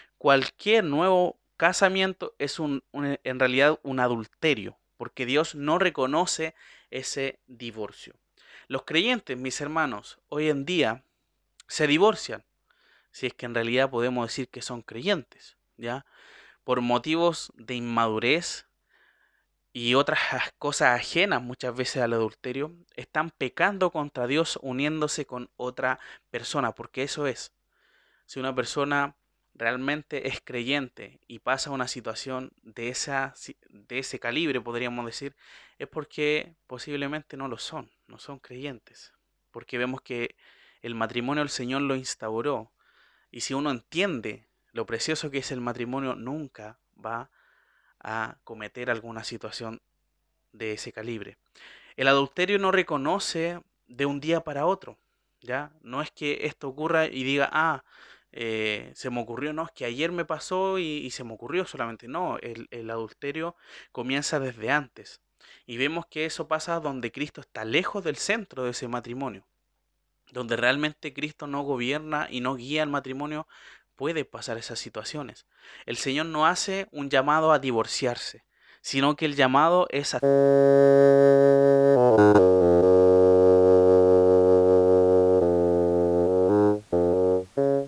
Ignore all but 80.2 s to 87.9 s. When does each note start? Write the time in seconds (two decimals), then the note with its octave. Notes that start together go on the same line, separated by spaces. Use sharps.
80.23 C#3
81.97 B2
82.11 A2
82.18 G#2
82.35 G#2
82.39 F#2
82.61 F2
82.82 F#2
85.41 F2
86.27 F#2
86.49 G#2
86.92 F2
87.14 F#2
87.57 C#3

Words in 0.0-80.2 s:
cualquier nuevo casamiento es un, en realidad un adulterio, porque Dios no reconoce ese divorcio. Los creyentes, mis hermanos, hoy en día se divorcian, si es que en realidad podemos decir que son creyentes, ¿ya? Por motivos de inmadurez y otras cosas ajenas muchas veces al adulterio, están pecando contra Dios uniéndose con otra persona, porque eso es. Si una persona realmente es creyente y pasa una situación de, esa, de ese calibre, podríamos decir, es porque posiblemente no lo son, no son creyentes, porque vemos que el matrimonio el Señor lo instauró. Y si uno entiende lo precioso que es el matrimonio, nunca va a cometer alguna situación de ese calibre. El adulterio no reconoce de un día para otro, ¿ya? No es que esto ocurra y diga, ah, eh, se me ocurrió, no, es que ayer me pasó y, se me ocurrió solamente. No, el, el adulterio comienza desde antes. Y vemos que eso pasa donde Cristo está lejos del centro de ese matrimonio donde realmente Cristo no gobierna y no guía el matrimonio, puede pasar esas situaciones. El Señor no hace un llamado a divorciarse, sino que el llamado es a